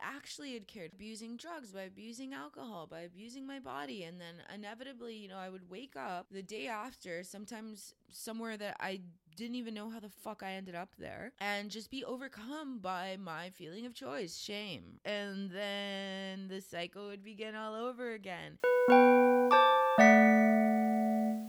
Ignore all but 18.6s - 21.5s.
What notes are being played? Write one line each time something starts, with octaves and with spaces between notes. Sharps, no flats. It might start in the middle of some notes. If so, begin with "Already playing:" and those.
B4
B3 B4 G5
C5 A5 D6
A3 D5 F#5 B6